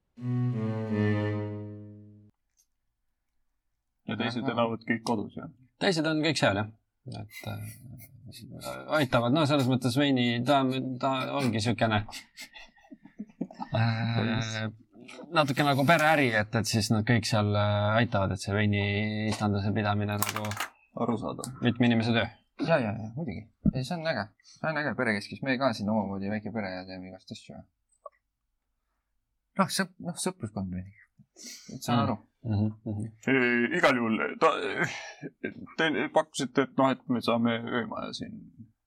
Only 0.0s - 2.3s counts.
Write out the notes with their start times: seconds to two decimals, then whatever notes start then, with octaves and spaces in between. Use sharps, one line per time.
0.19 B2
0.55 A2
0.92 G#2